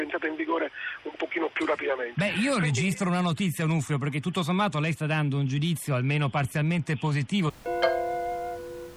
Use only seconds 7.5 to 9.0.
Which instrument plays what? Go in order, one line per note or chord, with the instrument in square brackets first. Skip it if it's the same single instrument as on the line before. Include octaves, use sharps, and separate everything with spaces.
[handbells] F4 B4 [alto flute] F5
[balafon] C5 E5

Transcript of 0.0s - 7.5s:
entrata in vigore un pochino più rapidamente. Beh, io Quindi... registro una notizia, Onufrio, perché tutto sommato lei sta dando un giudizio almeno parzialmente positivo